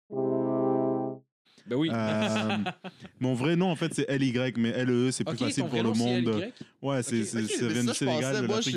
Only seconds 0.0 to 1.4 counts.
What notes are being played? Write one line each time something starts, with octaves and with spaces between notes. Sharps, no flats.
C3 G#3 E4 G4